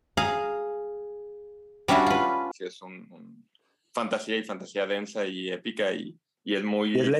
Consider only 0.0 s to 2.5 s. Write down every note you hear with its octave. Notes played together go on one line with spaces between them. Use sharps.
G#4 F5 A#5
G3 C#4 D4 E4 F#4
F4 B4